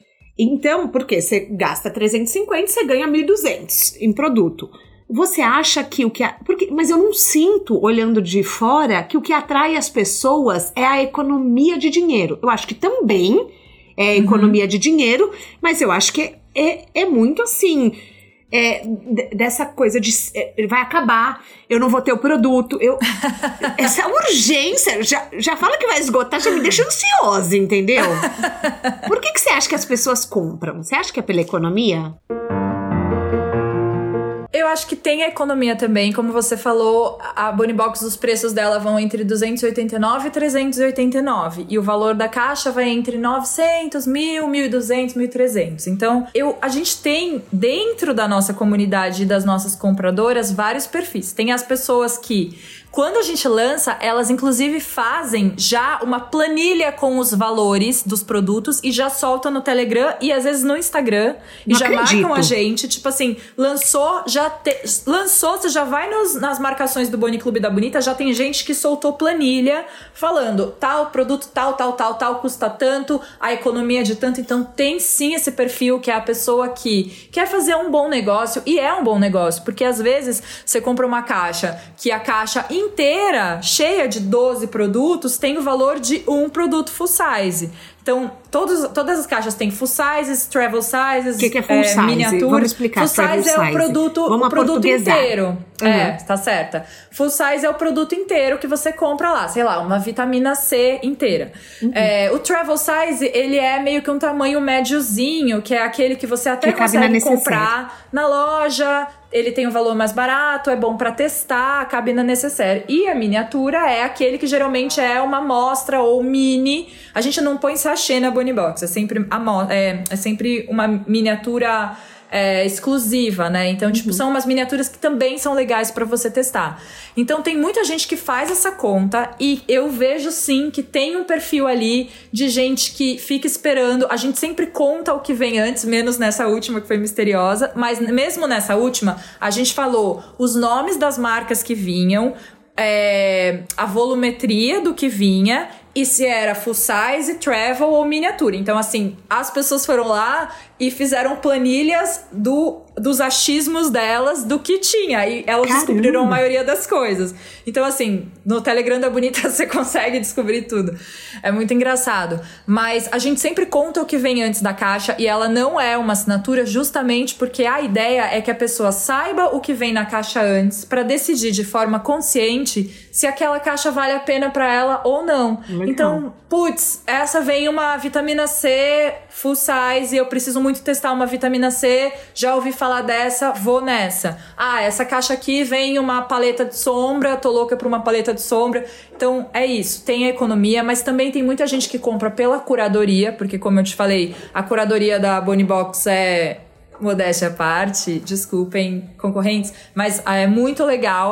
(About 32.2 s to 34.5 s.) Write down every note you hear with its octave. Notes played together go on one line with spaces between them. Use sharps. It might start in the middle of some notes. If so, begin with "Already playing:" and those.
A#3
G2
G2
F2
A#3
A#3
A#2
F3
F3
A#3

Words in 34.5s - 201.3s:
Eu acho que tem a economia também, como você falou, a Bonnie Box, os preços dela vão entre 289 e 389. E o valor da caixa vai entre 900, 1000, 1200, 1300. Então, eu, a gente tem dentro da nossa comunidade e das nossas compradoras vários perfis. Tem as pessoas que quando a gente lança, elas inclusive fazem já uma planilha com os valores dos produtos e já soltam no Telegram e às vezes no Instagram e já acredito. marcam a gente, tipo assim, lançou, já te, lançou, você já vai nos, nas marcações do Boni Clube da Bonita, já tem gente que soltou planilha falando, tal produto tal, tal, tal, tal custa tanto, a economia é de tanto, então tem sim esse perfil que é a pessoa que quer fazer um bom negócio e é um bom negócio, porque às vezes você compra uma caixa que a caixa inteira, cheia de 12 produtos, tem o valor de um produto full size. Então, todos, todas as caixas têm full sizes, travel sizes, que que é full é, size? miniatura. Vamos explicar. Full size é o produto, Vamos o produto inteiro. Uhum. É, tá certa. Full size é o produto inteiro que você compra lá, sei lá, uma vitamina C inteira. Uhum. É, o travel size, ele é meio que um tamanho médiozinho, que é aquele que você até que consegue comprar na loja, ele tem um valor mais barato, é bom para testar, cabe na necessaire. E a miniatura é aquele que geralmente é uma amostra ou mini. A gente não põe sachê na Bonnie Box, é sempre, é, é sempre uma miniatura é, exclusiva, né? Então, tipo, uhum. tipo, são umas miniaturas que também são legais para você testar. Então, tem muita gente que faz essa conta e eu vejo sim que tem um perfil ali de gente que fica esperando. A gente sempre conta o que vem antes, menos nessa última que foi misteriosa, mas mesmo nessa última, a gente falou os nomes das marcas que vinham, é, a volumetria do que vinha e se era full size, travel ou miniatura. Então, assim, as pessoas foram lá e fizeram planilhas do, dos achismos delas do que tinha. E elas Caramba. descobriram a maioria das coisas. Então, assim, no Telegram da Bonita você consegue descobrir tudo. É muito engraçado. Mas a gente sempre conta o que vem antes da caixa e ela não é uma assinatura justamente porque a ideia é que a pessoa saiba o que vem na caixa antes para decidir de forma consciente se aquela caixa vale a pena para ela ou não. Legal. Então, putz, essa vem uma vitamina C full size e eu preciso muito testar uma vitamina C, já ouvi falar dessa, vou nessa. Ah, essa caixa aqui vem uma paleta de sombra, tô louca por uma paleta de sombra. Então, é isso, tem a economia, mas também tem muita gente que compra pela curadoria, porque como eu te falei, a curadoria da Bonnie Box é modéstia à parte, desculpem concorrentes, mas ah, é muito legal.